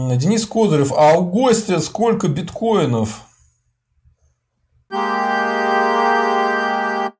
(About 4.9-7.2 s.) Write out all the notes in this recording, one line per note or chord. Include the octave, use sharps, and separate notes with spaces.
G#3 A#3 G4 G6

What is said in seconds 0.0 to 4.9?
Денис Козырев, а у гостя сколько биткоинов?